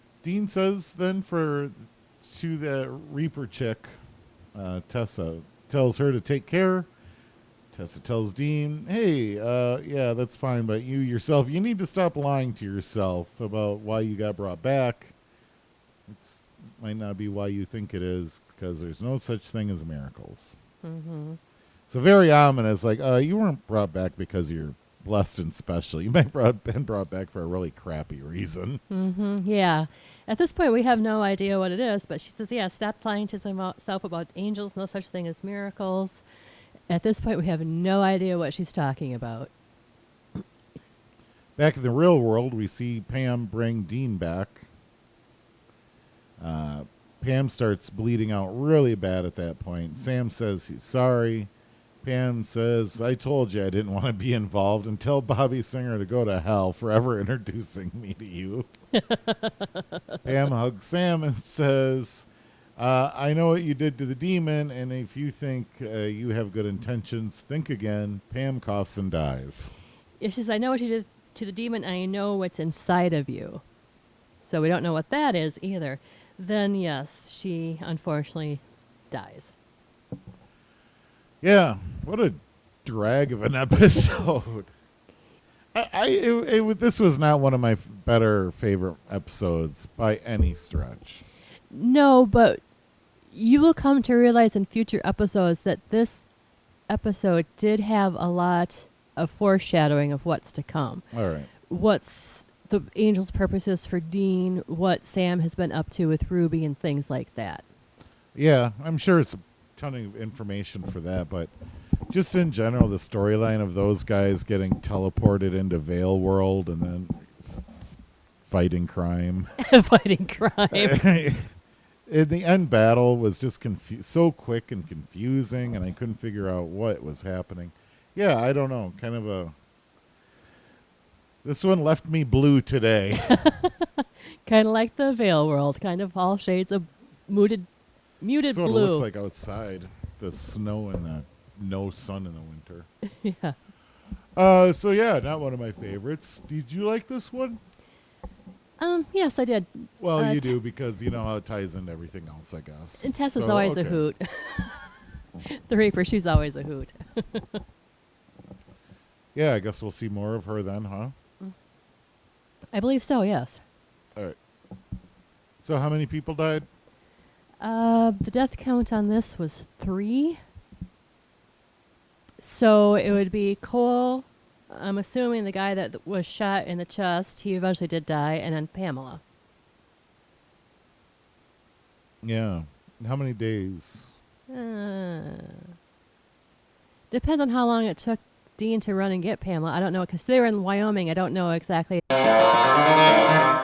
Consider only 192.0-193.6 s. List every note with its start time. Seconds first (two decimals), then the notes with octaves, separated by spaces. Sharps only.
192.10 C3
192.24 A2
192.39 A#2
192.53 A#2
192.64 C3
192.75 D3
192.85 D#3
192.96 D#3
193.07 A2
193.18 A#2
193.29 D#3
193.39 C3